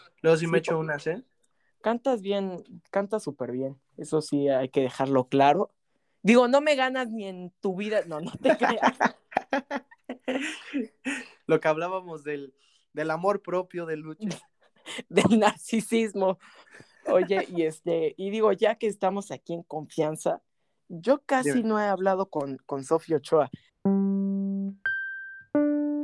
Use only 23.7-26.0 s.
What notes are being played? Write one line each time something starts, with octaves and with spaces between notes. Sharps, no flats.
G3
G6
D4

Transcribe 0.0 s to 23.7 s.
Luego sí me, echo unas, ¿eh? Cantas bien, cantas súper bien. Eso sí hay que dejarlo claro. Digo, no me ganas ni en tu vida. No, no te creas. Lo que hablábamos del, del amor propio de Lucha. del narcisismo. Oye, y este, y digo, ya que estamos aquí en confianza, yo casi no he hablado con, con Sofía Ochoa,